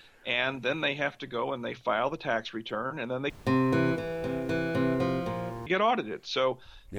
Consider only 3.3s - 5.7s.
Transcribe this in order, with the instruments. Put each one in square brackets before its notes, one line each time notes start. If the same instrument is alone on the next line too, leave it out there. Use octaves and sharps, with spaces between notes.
[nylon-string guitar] C3
E3
E3
C3
E3
C3
F3
A#2